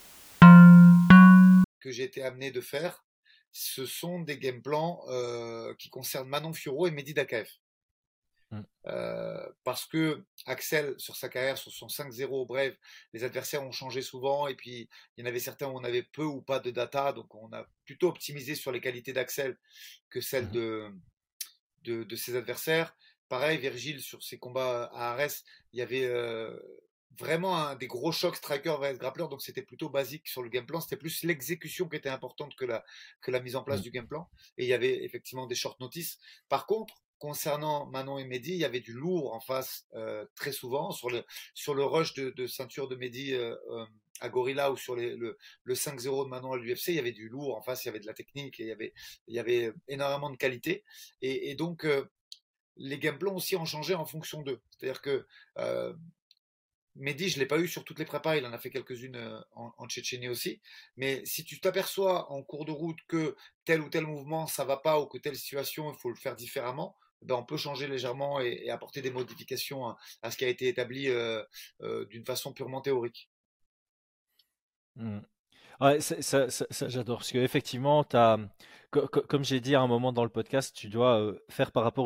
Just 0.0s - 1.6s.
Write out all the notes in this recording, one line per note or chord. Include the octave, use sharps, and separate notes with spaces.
F3
F#3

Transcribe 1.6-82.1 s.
que j'ai été amené de faire, ce sont des game plans euh, qui concernent Manon Fioro et Mehdi Dakaev. Euh, parce que Axel, sur sa carrière, sur son 5-0 bref, les adversaires ont changé souvent et puis il y en avait certains où on avait peu ou pas de data, donc on a plutôt optimisé sur les qualités d'Axel que celles mmh. De, de, ses adversaires. Pareil, Virgile, sur ses combats à Arès, il y avait euh, vraiment un, des gros chocs striker vs grappler, donc c'était plutôt basique sur le game plan. C'était plus l'exécution qui était importante que la, que la mise en place mm. du game plan. Et il y avait effectivement des short notices. Par contre, concernant Manon et Mehdi, il y avait du lourd en face euh, très souvent. Sur le, sur le rush de, de ceinture de Mehdi euh, euh à Gorilla ou sur le, le 5-0 de Manon à l'UFC, il y avait du lourd en face, il y avait de la technique et il y avait, énormément de qualité. Et, donc, euh, les game plans aussi ont changé en fonction d'eux. C'est-à-dire que euh, Mehdi, je l'ai pas eu sur toutes les prépas, il en a fait quelques-unes euh, en, en, Tchétchénie aussi. Mais si tu t'aperçois en cours de route que tel ou tel mouvement ça va pas ou que telle situation il faut le faire différemment, ben on peut changer légèrement et, apporter des modifications à, ce qui a été établi euh, d'une façon purement théorique. Mmh. Ça, j'adore parce que effectivement, comme j'ai dit à un moment dans le podcast, tu dois euh, faire par rapport